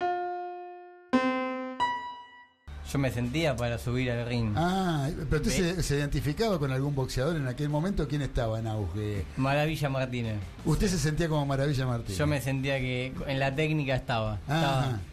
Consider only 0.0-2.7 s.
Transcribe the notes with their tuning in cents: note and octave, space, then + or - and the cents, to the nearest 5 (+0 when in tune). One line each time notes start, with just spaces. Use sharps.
F4 +30
C4 -25
B5 -25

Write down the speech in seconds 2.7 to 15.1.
Yo me sentía para subir al ring. Ah, pero usted se, se identificaba con algún boxeador en aquel momento. ¿Quién estaba en auge? Maravilla Martínez. Usted se sentía como Maravilla Martín. Yo me sentía que en la técnica estaba. Ajá. estaba.